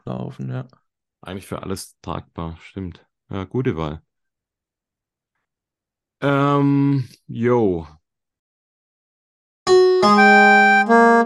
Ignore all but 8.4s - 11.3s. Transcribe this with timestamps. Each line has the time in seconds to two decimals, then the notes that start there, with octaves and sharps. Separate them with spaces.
9.67 F#4
10.03 G#3 G#4
10.18 G5
10.89 A#3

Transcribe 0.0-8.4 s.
Laufen, ja. Eigentlich für alles tragbar, stimmt. Ja, gute Wahl. Ähm, yo.